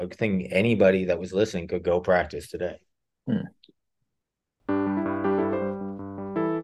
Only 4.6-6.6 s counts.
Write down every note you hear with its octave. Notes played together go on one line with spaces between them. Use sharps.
G2 D4 G4
G3
E4
G2
G3 D4 G4
G2 E4 A4
G4 C5
G3
G2
G2
G3
E3 E4 A4